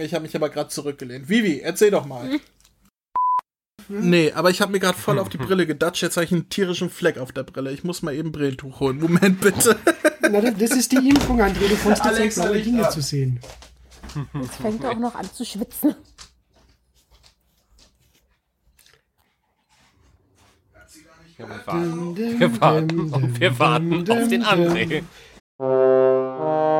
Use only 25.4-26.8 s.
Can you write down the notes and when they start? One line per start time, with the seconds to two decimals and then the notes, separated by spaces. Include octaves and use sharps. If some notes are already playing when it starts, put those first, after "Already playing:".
25.60 C3
26.38 D#3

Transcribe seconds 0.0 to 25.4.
Ich habe mich aber gerade zurückgelehnt. Vivi, erzähl doch mal. Nee, aber ich habe mir gerade voll auf die Brille gedatscht. Jetzt habe ich einen tierischen Fleck auf der Brille. Ich muss mal eben Brillentuch holen. Moment bitte. Na, das- ist die Impfung, André. Du kommst jetzt blaue Dinge ab. zu sehen. Jetzt fängt er auch noch an zu schwitzen. Ja, wir warten. Wir warten. Wir warten auf den André.